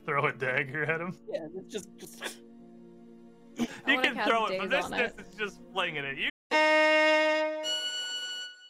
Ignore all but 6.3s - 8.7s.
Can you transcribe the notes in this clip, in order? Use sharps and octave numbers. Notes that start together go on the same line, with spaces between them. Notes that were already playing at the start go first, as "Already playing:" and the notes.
D#4
F#6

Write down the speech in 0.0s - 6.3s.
throw a dagger at him. Yeah, it's just just. You can throw it from daze this on it. just flinging it. You